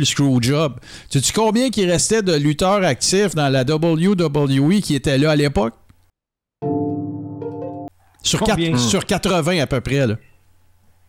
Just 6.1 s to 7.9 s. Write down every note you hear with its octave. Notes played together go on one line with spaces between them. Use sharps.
A1 G2 D3 F3 A4
A#4
C5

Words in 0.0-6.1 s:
Screwjob. Sais-tu combien il restait de lutteurs actifs dans la WWE qui étaient là à l'époque?